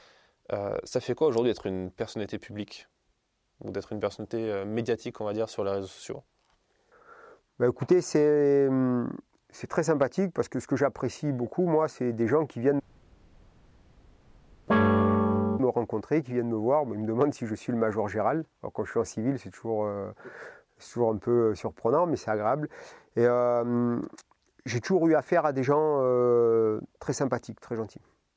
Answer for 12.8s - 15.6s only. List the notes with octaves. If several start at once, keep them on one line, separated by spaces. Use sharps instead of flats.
G2 G3 A3 C#5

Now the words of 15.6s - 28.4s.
me rencontrer, qui viennent me voir. Ils me demandent si je suis le major Gérald. Alors, quand je suis en civil, c'est toujours, euh, toujours un peu surprenant, mais c'est agréable. Et euh, j'ai toujours eu affaire à des gens euh, très sympathiques, très gentils.